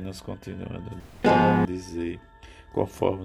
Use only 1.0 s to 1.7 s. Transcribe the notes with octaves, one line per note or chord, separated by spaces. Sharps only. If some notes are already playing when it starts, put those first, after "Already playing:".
G#2 F3 G#3 B3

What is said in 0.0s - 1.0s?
nos continuando a